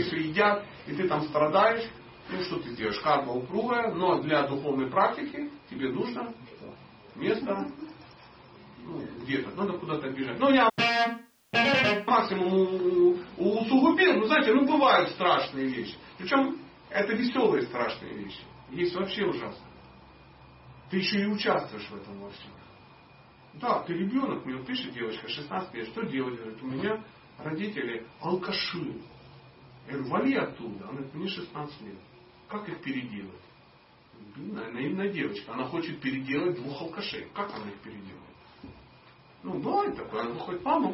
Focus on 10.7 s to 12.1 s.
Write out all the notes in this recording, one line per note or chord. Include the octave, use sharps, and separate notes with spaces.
A#3
A#3
C#4
C4
G#3